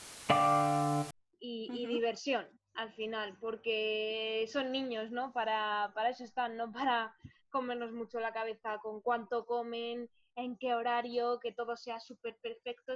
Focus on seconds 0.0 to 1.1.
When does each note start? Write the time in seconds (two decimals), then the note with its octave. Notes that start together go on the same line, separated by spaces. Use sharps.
0.30 D3 D5 F5 G5 D6